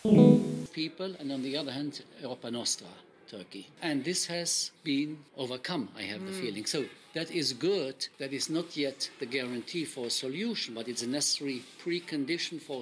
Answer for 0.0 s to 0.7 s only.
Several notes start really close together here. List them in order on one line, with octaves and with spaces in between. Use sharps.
A3 G#3 F#3 D#3 B3